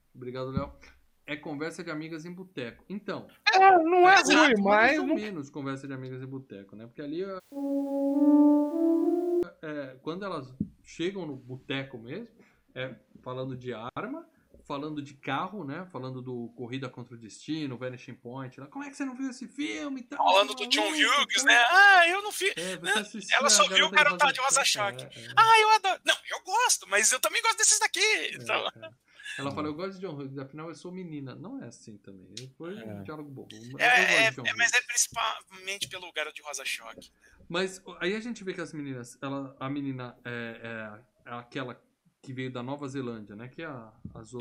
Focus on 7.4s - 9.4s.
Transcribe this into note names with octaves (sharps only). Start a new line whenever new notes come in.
C#4
C#4
D4
E4
F4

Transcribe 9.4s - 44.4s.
é, quando elas chegam no boteco mesmo, é falando de arma, falando de carro, né? Falando do Corrida contra o Destino, Vanishing Point. Lá, Como é que você não viu esse filme e tal? Falando do John Hughes, né? Ah, eu não fiz. É, você assistiu Ela só viu o Garota Garotada de. Choque. É, é. Ah, eu adoro. Não, eu gosto, mas eu também gosto desses daqui. Então, É, é. Ela fala, eu gosto de John Hughes, afinal eu sou menina. Não é assim também. Foi um É. diálogo bobo. É, é- é- mas é principalmente pelo Garoto de Rosa Choque. Mas aí a gente vê que as meninas, ela, a menina é, é aquela que veio da Nova Zelândia, né? Que é a, a Zoe.